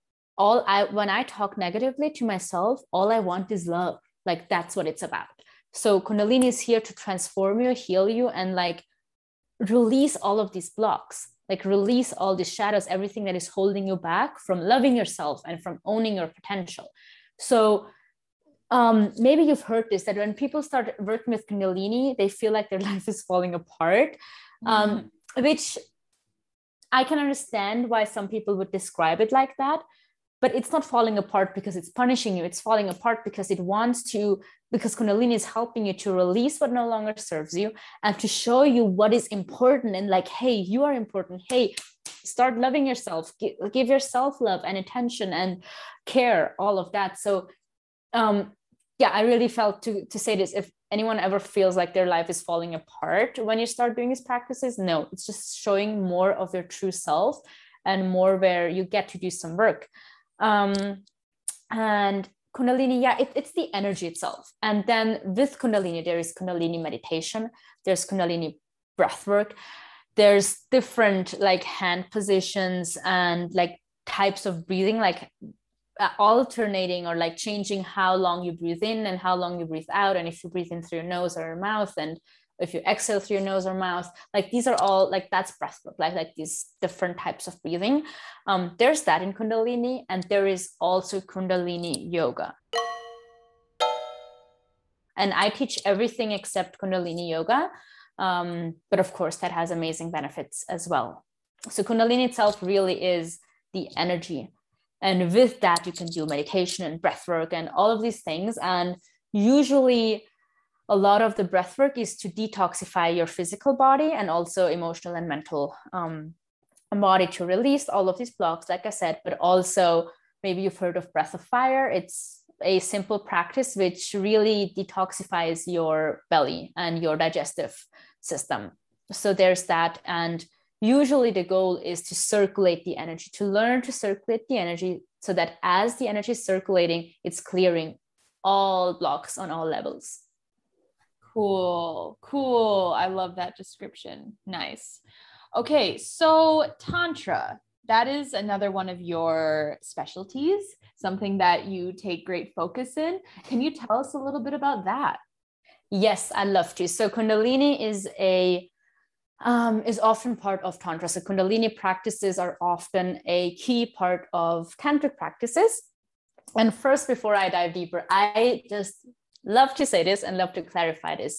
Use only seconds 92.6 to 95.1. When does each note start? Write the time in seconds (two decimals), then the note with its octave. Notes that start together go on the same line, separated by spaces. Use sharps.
92.73 A#4 F5 C#6
93.80 B4 D5 D#5 F#5 A5 E6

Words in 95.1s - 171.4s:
And i teach everything except kundalini yoga um, but of course that has amazing benefits as well. So kundalini itself really is the energy. And with that you can do meditation and breath work and all of these things. And usually a lot of the breath work is to detoxify your physical body and also emotional and mental um, body to release all of these blocks, like I said, but also maybe you've heard of breath of fire. It's a simple practice which really detoxifies your belly and your digestive system. So there's that. And usually the goal is to circulate the energy, to learn to circulate the energy so that as the energy is circulating, it's clearing all blocks on all levels. Cool. Cool. I love that description. Nice. Okay. So, Tantra, that is another one of your specialties, something that you take great focus in. Can you tell us a little bit about that? Yes, I'd love to. So, Kundalini is a um, is often part of Tantra. So, Kundalini practices are often a key part of Tantric practices. And first, before I dive deeper, I just love to say this and love to clarify this.